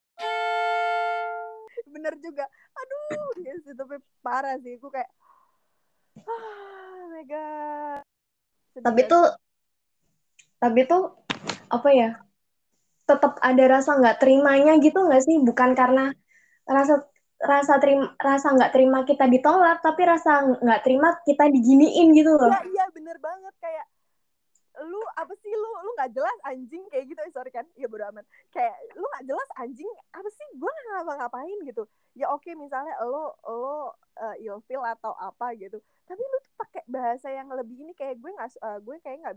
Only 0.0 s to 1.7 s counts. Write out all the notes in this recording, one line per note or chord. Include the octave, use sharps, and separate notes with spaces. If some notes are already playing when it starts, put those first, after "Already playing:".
A4 F5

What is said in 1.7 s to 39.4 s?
bener juga. Aduh yes, itu parah sih. Aku kayak ah my god. Sedih tapi banget. tuh tapi tuh apa ya tetap ada rasa nggak terimanya gitu nggak sih? Bukan karena rasa rasa terima rasa nggak terima kita ditolak tapi rasa nggak terima kita diginiin gitu loh. Iya iya bener banget. Kayak lu apa sih? Lu lu nggak jelas anjing kayak gitu. Eh, sorry kan? Ya bodo amat. Kayak lu nggak jelas anjing apa sih? Gue nggak ngapa ngapain gitu. Ya oke misalnya lo lo uh, ilfil atau apa gitu. Tapi lu tuh pakai bahasa yang lebih ini kayak gue nggak uh, gue kayak nggak